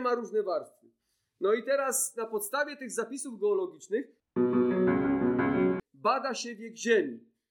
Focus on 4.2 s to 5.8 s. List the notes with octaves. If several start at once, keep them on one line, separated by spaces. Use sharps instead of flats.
B2
B2
F#3
C#2
C#2
B2
C#2
F#3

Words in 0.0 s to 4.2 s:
ma różne warstwy. No i teraz na podstawie tych zapisów geologicznych